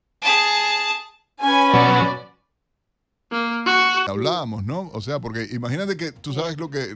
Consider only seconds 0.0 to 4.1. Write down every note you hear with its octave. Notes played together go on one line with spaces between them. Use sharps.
G#4 A5
C#4 B4 G#5
B2 F#3 D5
A#3
F#4